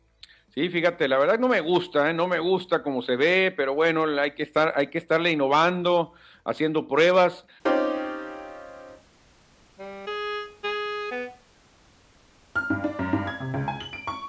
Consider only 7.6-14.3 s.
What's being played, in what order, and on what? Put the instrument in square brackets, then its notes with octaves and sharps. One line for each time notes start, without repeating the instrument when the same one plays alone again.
[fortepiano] C4 C#4 D#4 F4 G4
[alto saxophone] G3
G#4
G#4
B3
[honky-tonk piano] F6
G2
D4
F#2
G2
G#6
C3
C#2
G#5
F#7
D7
C#6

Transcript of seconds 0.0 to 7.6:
Sí, fíjate, la verdad no me gusta, ¿eh? no me gusta cómo se ve, pero bueno, hay que estar, hay que estarle innovando, haciendo pruebas.